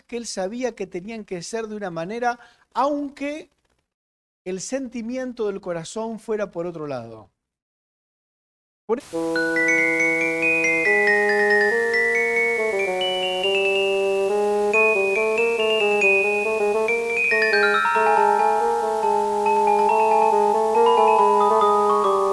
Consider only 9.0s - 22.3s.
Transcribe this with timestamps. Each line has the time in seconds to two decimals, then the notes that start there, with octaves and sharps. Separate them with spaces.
9.14 E3
9.36 F#6
9.56 B6
9.68 C#7
9.78 C7
10.00 C#7
10.21 D7
10.42 D#7
10.64 C7
10.85 G#3 B6
11.07 A#6
11.29 A6
11.39 A#6
11.50 A#6
11.61 A6
11.71 A#3
11.94 B6
12.15 C#7
12.36 C#7
12.58 A3
12.72 G3
12.79 D7
12.87 F#3
13.01 F#7
13.23 F7
13.43 G3 F7
13.55 E7
13.65 E7
13.75 F7
14.29 G#3
14.74 A3 D#7
14.95 G3
15.16 A3 D7
15.37 A#3 E7
15.58 A3 F7
15.70 F7
15.80 G#3 E7
15.91 E7
16.01 G3 D#7
16.24 G#3
16.45 A3
16.60 G#3
16.74 A3
16.88 A#3 D7
17.10 D7
17.17 D#7
17.24 D7
17.31 A3 A#6
17.42 A6
17.52 G#3 G6
17.63 F6
17.74 E6
17.85 A#5
17.95 A3 A#5
18.06 G#5
18.17 G#3 A5
18.39 A3 G#5
18.60 A#3
18.82 A3
19.03 G#3 A5
19.46 A5
19.57 A5
19.67 G#5
19.79 A5
19.89 A3 A#5
20.00 A5
20.11 G#5
20.22 A5
20.32 G#3
20.54 A3
20.75 A#3 A5
20.86 B5
20.97 A3 G#5
21.08 A5
21.19 G#3 B5
21.40 D#6
21.50 A3
21.61 G#3 D#6
21.90 C#6
22.04 G3 D6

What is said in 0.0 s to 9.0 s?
que él sabía que tenían que ser de una manera, aunque el sentimiento del corazón fuera por otro lado. Por